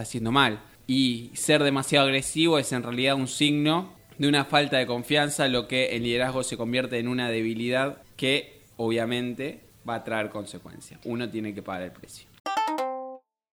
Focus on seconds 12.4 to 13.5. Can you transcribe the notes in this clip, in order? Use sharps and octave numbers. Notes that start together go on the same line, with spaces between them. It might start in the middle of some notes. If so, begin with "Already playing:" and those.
G4
A4
D#4
C4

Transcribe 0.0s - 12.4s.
haciendo mal. Y ser demasiado agresivo es en realidad un signo de una falta de confianza, lo que el liderazgo se convierte en una debilidad que obviamente va a traer consecuencias. Uno tiene que pagar el precio.